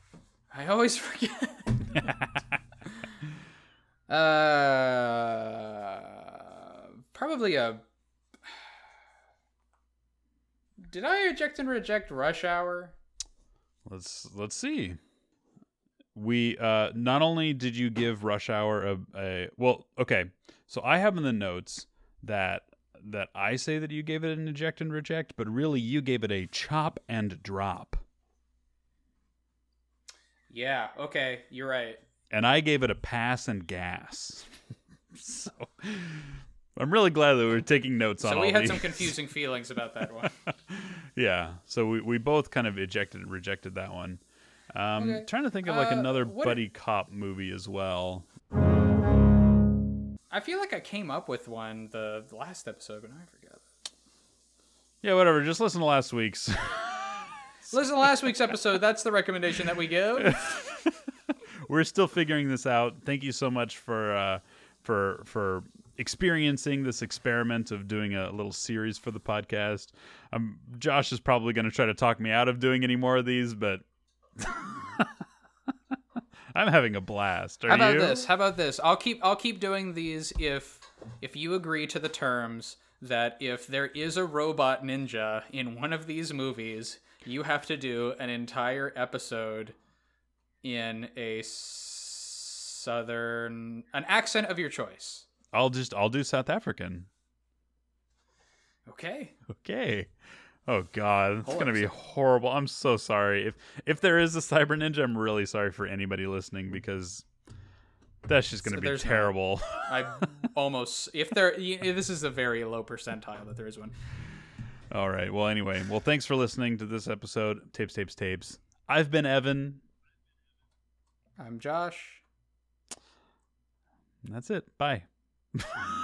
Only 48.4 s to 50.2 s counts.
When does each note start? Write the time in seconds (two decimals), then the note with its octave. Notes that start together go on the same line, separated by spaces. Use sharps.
48.55 F2 G#2 C#3 G#3
49.02 C#2 G#2 C#3 G#3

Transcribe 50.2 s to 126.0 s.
I feel like I came up with one the last episode, but I forgot. Yeah, whatever. Just listen to last week's. Listen to last week's episode. That's the recommendation that we give. We're still figuring this out. Thank you so much for uh, for for experiencing this experiment of doing a little series for the podcast. Um, Josh is probably going to try to talk me out of doing any more of these, but I'm having a blast. Are How about you? this? How about this? I'll keep I'll keep doing these if if you agree to the terms that if there is a robot ninja in one of these movies, you have to do an entire episode in a southern an accent of your choice. I'll just I'll do South African. Okay. Okay. Oh God, it's gonna be horrible. I'm so sorry. If if there is a cyber ninja, I'm really sorry for anybody listening because that's just gonna So be there's no- terrible. I almost if there this is a very low percentile that there is one. All right. Well, anyway, well, thanks for listening to this episode, Tapes, Tapes, Tapes. I've been Evan. I'm Josh. And that's it. Bye.